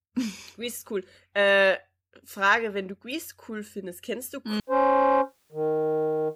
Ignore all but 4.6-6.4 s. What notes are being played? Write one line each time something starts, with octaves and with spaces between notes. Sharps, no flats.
C#4 C5
D#3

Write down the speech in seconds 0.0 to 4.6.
Grease ist cool. Äh, Frage, wenn du Grease cool findest, kennst du Mhm.